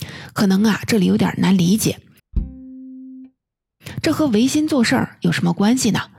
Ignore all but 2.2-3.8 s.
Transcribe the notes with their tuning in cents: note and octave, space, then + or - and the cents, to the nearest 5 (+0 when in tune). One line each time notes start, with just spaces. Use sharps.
C4 -10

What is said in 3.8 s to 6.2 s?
这和违心做事儿有什么关系呢？